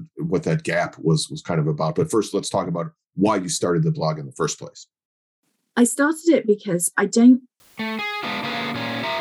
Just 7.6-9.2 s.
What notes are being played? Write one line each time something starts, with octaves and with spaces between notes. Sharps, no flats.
A3
G#4
G#3 B3 D4 F4
D3 A#3 C#4 F4 G#4 B4
A#2 C#4
F4 A#4 E5 A#5